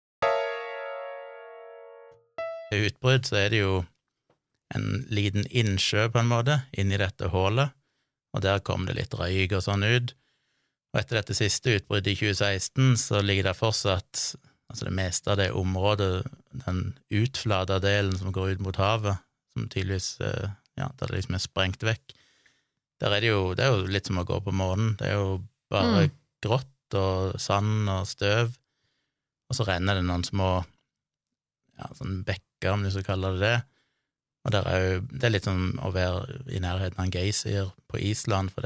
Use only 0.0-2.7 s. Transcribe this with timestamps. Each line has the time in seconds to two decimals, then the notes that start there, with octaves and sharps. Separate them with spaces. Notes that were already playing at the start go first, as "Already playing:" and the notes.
0.22 A#4 C#5 E5 F5 A5 D#6
2.38 E5